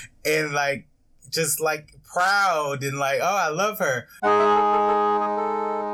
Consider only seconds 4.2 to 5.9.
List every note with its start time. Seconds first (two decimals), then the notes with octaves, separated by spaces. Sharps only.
4.23 G#3 D#4 G#4 F#5
4.39 E5
4.55 A4
4.72 A4
4.88 A4
5.21 G#4
5.37 A4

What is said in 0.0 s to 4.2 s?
and like just like proud and like, oh, I love her.